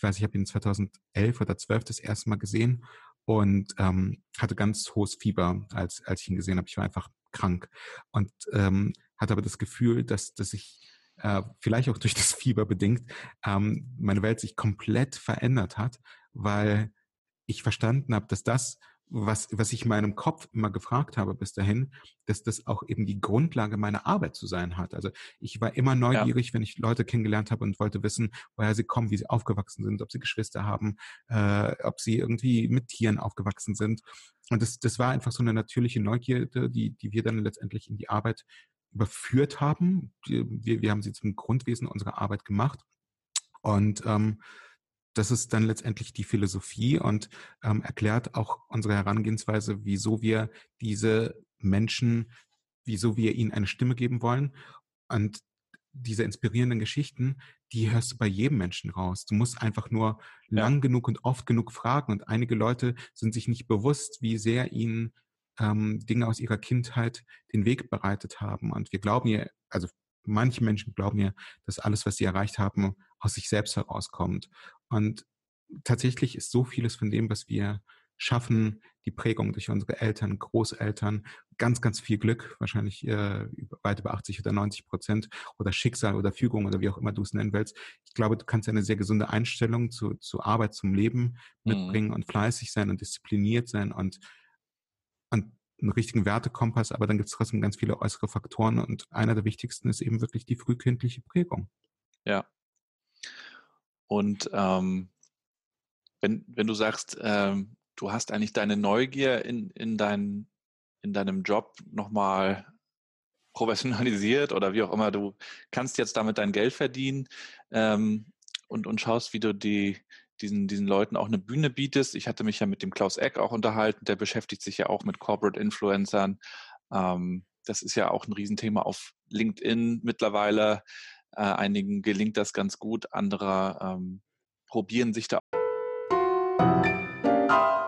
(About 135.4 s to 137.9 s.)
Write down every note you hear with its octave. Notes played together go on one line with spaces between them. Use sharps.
A4 B4
F4 F#4 C6
A#1 F#2 C3 E4 F#5 D#6
A6 D7
A#3 C#4 D4 G4 F5
E5 G5 B5 C6 D#6 F6